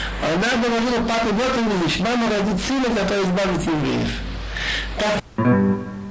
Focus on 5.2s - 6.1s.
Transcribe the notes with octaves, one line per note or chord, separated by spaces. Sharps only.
A2
B2
G2